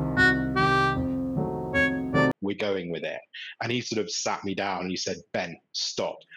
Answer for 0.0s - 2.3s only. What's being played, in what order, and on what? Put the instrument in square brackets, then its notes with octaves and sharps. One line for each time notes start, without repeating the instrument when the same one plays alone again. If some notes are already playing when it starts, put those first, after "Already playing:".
Already playing: [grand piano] C2 C3 D#3
[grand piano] C2 [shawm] F#4
[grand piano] C3 D#3 [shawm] G4
[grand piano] F2
C3 D#3 F#3 A3
[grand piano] F2 [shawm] C#5
[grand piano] C3 D#3 F#3 A3 [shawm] D5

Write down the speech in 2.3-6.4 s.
We're going with it. And he sort of sat me down and he said, Ben, stop.